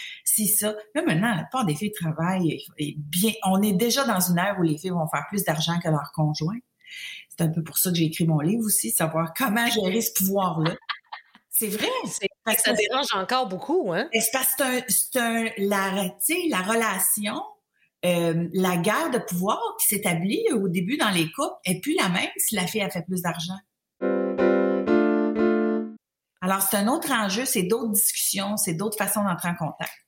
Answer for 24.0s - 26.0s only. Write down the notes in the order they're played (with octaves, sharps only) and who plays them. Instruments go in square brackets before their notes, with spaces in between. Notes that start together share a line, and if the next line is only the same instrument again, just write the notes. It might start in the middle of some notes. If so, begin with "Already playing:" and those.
Already playing: [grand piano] G3 C4 F4 B4
G3 C4 F4 B4
A3 D4 F4
A3 D4 F4